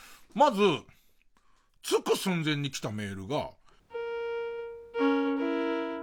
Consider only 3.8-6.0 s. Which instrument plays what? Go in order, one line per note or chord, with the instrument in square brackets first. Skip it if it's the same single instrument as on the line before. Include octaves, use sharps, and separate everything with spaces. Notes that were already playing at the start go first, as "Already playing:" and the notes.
[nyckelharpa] A#4
C#4 A#4
E4 A#4